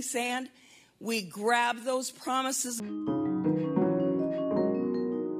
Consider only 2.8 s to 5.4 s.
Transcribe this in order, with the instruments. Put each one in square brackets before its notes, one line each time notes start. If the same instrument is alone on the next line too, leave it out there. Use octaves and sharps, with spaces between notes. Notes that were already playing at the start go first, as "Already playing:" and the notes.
Already playing: [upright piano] G#3
[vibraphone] D#4
[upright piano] C#3 [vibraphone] D#4
[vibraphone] F#3
[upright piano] D#3 [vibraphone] B4
[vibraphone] C#4
[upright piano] F#3
[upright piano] E3 [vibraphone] C#5
[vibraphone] C#4
D#5
C#4
[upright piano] G#3
[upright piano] F#3 [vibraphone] A#4
[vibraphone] B3
A#4
D#4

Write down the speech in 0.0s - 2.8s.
sand? We grab those promises